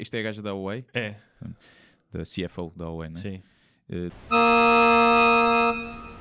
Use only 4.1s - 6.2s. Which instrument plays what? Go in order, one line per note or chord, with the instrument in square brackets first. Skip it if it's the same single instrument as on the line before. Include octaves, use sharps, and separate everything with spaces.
[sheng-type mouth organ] A#3 D#6 E6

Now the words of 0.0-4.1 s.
isto é a gaja da Huawei, É, da CFO da Huawei, né? sim. Eh,